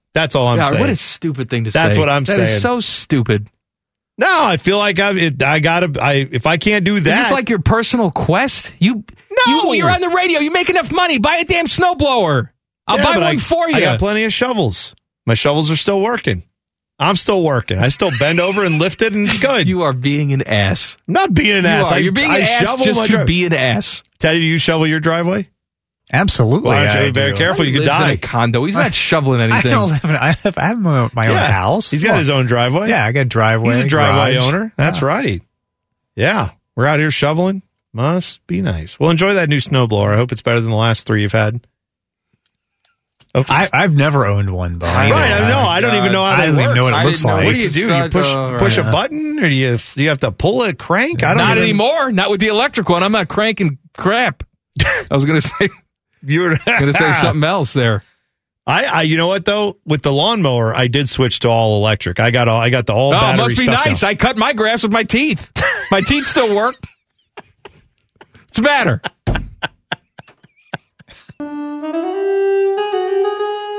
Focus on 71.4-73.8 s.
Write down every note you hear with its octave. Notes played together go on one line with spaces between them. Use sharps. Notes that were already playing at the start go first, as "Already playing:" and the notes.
Already playing: D4
D#4
E4
F#4
G4
G#4
F#4
G4
G#4
G#4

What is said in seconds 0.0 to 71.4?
That's all I'm God, saying. what a stupid thing to say. That's what I'm That is saying. That is so stupid. no, I feel like I've, it, I gotta, I, if I can't do Is that. this like your personal quest? You, No. you, you're on the radio. You make enough money. Buy a damn snowblower. I'll Yeah, buy one I, for you. I got plenty of shovels. My shovels are still working. I'm still working. I still bend over and lift it, and it's good. you are being an ass. I'm not being an You ass. are. I, You're being I an ass shovel just my to dri- be an ass. Teddy, do you shovel your driveway? Absolutely. Why don't I be very do. careful? You could Lives in die. a condo. He's not shoveling I anything. don't have, an, I have, I have my, my own house. He's got Look. his own driveway. Yeah, I got a driveway. He's a driveway garage. owner. That's Yeah. right. Yeah. We're out here shoveling. Must be nice. Well, enjoy that new snowblower. I hope it's better than the last three you've had. Hope I, I've never owned one, but Right, right. I know. I don't even know how I they don't even know what it looks like. what do you do? You Suck, push push a right. button, or do you do you have to pull a crank? I don't Not even, anymore. Not with the electric one. I'm not cranking crap. I was going to say You were going to say something else there. I, I, you know what though? With the lawnmower, I did switch to all electric. I got all, I got the all Oh, battery must be stuff nice. now. I cut my grass with my teeth. My teeth still work. What's the matter?